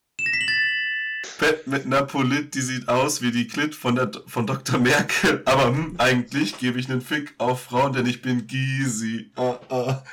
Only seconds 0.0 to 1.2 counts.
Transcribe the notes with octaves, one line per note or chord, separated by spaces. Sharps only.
E7
A#6
B6
F#7
A6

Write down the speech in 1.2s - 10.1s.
Bett mit einer Polit, die sieht aus wie die Klit von, der, von Dr. Merkel. Aber hm, eigentlich gebe ich einen Fick auf Frauen, denn ich bin Gysi, ah, ah,